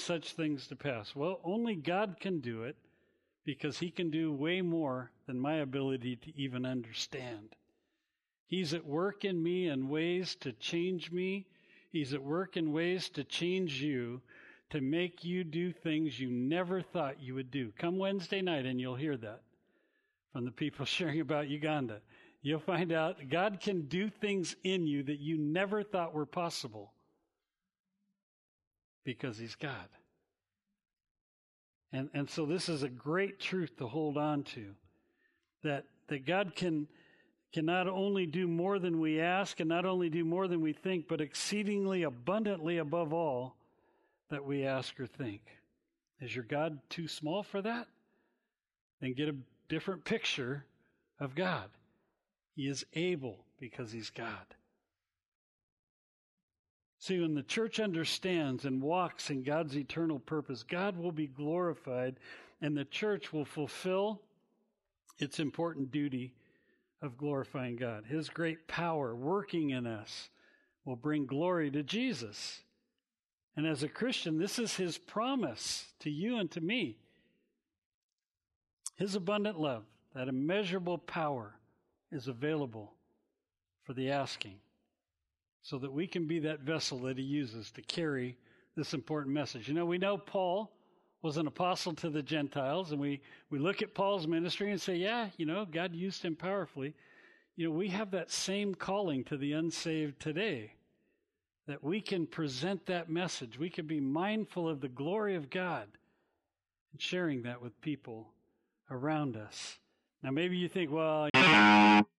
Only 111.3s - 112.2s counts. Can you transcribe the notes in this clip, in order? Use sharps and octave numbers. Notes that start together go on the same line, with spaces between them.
C3
F#3
D#3
G#2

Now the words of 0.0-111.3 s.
such things to pass? Well, only God can do it because He can do way more than my ability to even understand. He's at work in me in ways to change me. He's at work in ways to change you to make you do things you never thought you would do. Come Wednesday night and you'll hear that from the people sharing about Uganda. You'll find out God can do things in you that you never thought were possible because He's God. And, and so this is a great truth to hold on to that, that God can, can not only do more than we ask and not only do more than we think, but exceedingly abundantly above all that we ask or think. Is your God too small for that? Then get a different picture of God. He is able because He's God. See, when the church understands and walks in God's eternal purpose, God will be glorified and the church will fulfill its important duty of glorifying God. His great power working in us will bring glory to Jesus. And as a Christian, this is his promise to you and to me. His abundant love, that immeasurable power, is available for the asking so that we can be that vessel that he uses to carry this important message. You know, we know Paul was an apostle to the Gentiles, and we, we look at Paul's ministry and say, yeah, you know, God used him powerfully. You know, we have that same calling to the unsaved today that we can present that message. We can be mindful of the glory of God and sharing that with people around us. Now, maybe you think, well,